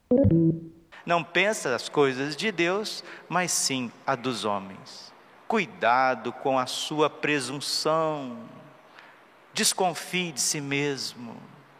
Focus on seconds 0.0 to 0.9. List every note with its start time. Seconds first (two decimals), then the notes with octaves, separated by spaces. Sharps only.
0.11 B3
0.18 C#4
0.24 G2
0.31 E3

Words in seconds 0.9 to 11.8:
Não pensa as coisas de Deus, mas sim a dos homens. Cuidado com a sua presunção. Desconfie de si mesmo.